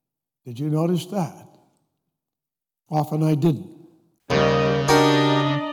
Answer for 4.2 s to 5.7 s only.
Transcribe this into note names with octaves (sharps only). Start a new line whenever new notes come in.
D#2 C#3 G3 D#5
D4 F#4 G4 A#4 D5 D#5 A#5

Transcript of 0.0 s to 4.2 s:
Did you notice that? Often I didn't.